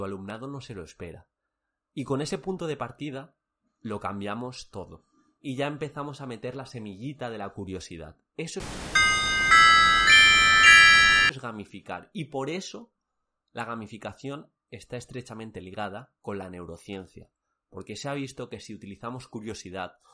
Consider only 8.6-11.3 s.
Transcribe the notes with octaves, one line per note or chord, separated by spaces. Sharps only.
D#6 G6 C7
E6 G#6 B6
A6 D7 G7
G#6 B6 D7 F7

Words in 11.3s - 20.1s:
es gamificar. Y por eso la gamificación está estrechamente ligada con la neurociencia, porque se ha visto que si utilizamos curiosidad,